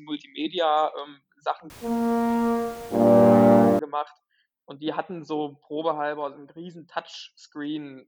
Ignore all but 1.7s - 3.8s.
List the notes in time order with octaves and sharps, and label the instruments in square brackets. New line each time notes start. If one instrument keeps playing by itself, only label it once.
[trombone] A#3
[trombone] G2 [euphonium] A#2